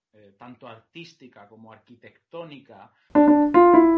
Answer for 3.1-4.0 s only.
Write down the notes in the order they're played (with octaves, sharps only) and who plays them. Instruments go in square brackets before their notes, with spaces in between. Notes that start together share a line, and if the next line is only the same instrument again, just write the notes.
[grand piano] D4
D4
F4
E4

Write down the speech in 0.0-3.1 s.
eh, tanto artística como arquitectónica,